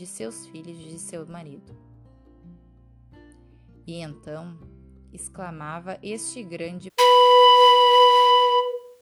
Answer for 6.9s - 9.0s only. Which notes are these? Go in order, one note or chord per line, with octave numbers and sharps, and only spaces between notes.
B4 B5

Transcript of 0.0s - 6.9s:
seus filhos e de seu marido. E então exclamava este grande